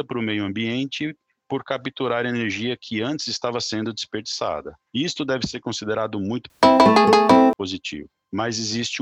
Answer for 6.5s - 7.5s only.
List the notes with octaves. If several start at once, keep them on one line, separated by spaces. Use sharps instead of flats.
C4 E4
E4
A3
G#4
A3
G#4
C4 E4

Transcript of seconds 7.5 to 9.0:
positivo. Mas existe